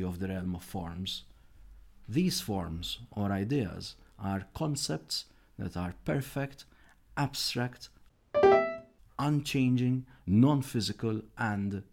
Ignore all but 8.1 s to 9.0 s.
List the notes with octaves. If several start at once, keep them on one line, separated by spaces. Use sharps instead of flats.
D5
G4
E5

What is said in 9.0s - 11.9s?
unchanging, non physical, and